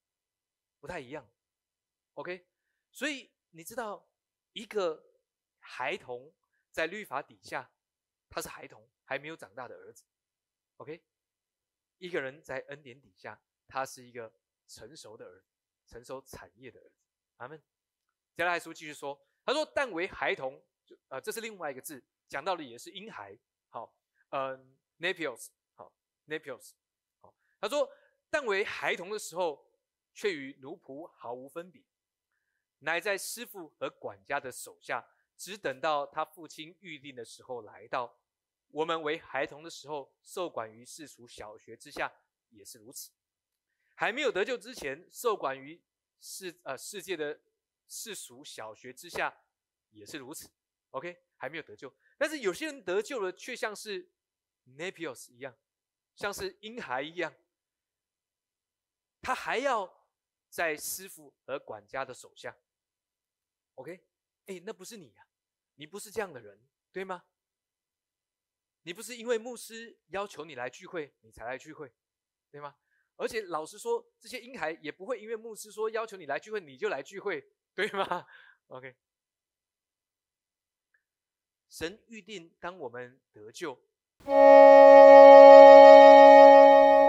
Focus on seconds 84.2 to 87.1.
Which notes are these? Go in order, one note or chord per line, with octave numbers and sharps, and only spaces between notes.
C#4 D#5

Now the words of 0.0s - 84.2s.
不太一样，OK。所以你知道一个孩童在律法底下。他是孩童，还没有长大的儿子。OK，一个人在恩典底下，他是一个成熟的儿子，成熟产业的儿子。阿门。加拉太书继续说，他说：“但为孩童，就呃，这是另外一个字，讲到的也是婴孩。好，嗯，Napios，好，Napios，好。他说，但为孩童的时候，却与奴仆毫无分别，乃在师傅和管家的手下，只等到他父亲预定的时候来到。”我们为孩童的时候，受管于世俗小学之下，也是如此；还没有得救之前，受管于世呃世界的世俗小学之下，也是如此。OK，还没有得救，但是有些人得救了，却像是 Napios 一样，像是婴孩一样，他还要在师傅和管家的手下。OK，哎，那不是你呀，你不是这样的人，对吗？你不是因为牧师要求你来聚会，你才来聚会，对吗？而且老实说，这些婴孩也不会因为牧师说要求你来聚会，你就来聚会，对吗？OK。神预定，当我们得救，